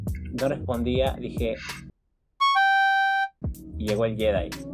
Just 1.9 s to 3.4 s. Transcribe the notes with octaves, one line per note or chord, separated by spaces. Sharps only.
C#6
G5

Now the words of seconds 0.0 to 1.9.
no respondía, dije,